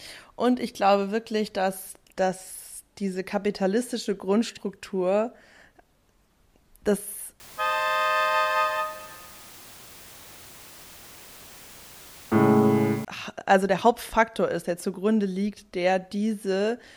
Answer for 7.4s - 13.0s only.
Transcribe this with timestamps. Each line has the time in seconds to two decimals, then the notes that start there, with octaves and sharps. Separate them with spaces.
7.60 C5 D#5 A5
12.32 A2 C#3 G#3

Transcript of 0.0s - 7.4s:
Und ich glaube wirklich, dass, dass diese kapitalistische Grundstruktur das